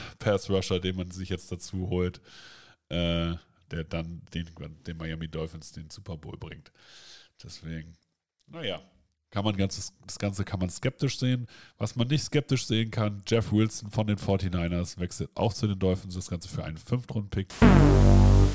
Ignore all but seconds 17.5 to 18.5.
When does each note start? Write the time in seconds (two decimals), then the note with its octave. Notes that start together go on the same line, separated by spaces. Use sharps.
17.62 G1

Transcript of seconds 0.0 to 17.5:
Pass-Rusher, den man sich jetzt dazu holt, äh, der dann den, den Miami Dolphins den Super Bowl bringt. Deswegen, naja, kann man ganz, das Ganze kann man skeptisch sehen. Was man nicht skeptisch sehen kann, Jeff Wilson von den 49ers wechselt auch zu den Dolphins. Das Ganze für einen Fünftrunden-Pick.